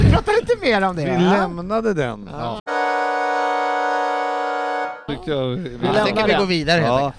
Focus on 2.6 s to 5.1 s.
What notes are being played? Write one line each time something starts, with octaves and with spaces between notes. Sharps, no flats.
D4 A#4 B4 C#5 D#5 F#5